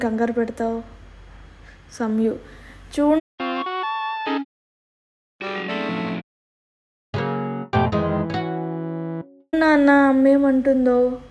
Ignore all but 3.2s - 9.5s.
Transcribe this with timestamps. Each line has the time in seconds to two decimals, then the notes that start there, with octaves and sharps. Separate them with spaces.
3.40 C4 F4 C#6
3.55 C#6
3.66 F#4
3.83 A5
4.26 C#4 D#4 G#4 A4
5.42 G3 F#4 G#4
5.55 F#3 G#3 C#4
5.68 A3 C4 C#4 D#4 G#4 D5
5.89 A2 F3 F#3
7.14 C#3 F#3 A#3
7.73 F2 B2 A3 G4 G5 D6
7.92 F2 D#3 E3 G#3
8.30 C#4 F#4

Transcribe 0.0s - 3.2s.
కంగారు పెడతావు? సంయు చూడు